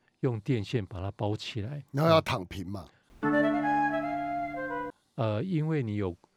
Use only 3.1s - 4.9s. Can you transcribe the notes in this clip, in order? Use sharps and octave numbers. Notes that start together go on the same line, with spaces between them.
D3 A3 D4 A4
D5
E5
F5
G#5
E5
F5
C5
B4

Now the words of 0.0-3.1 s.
用电线把它包起来。然后要躺平嘛，